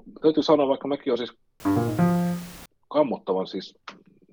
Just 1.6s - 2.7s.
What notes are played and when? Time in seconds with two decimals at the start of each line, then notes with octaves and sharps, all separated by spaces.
1.65 G2
1.76 A#2
1.87 G#2
1.98 F3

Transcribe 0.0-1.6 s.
täytyy sanoa, vaikka mäkin olen siis